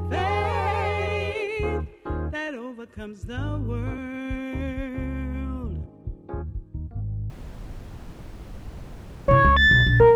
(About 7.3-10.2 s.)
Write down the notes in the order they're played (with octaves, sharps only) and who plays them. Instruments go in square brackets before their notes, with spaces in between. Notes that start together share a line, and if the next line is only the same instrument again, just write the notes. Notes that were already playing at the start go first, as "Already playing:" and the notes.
[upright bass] C3 E4 [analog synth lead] C#5
[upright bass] C#2
[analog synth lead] A6
[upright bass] B1
A#1
[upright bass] A#3 [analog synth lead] A#4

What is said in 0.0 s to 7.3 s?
faith that overcomes the world.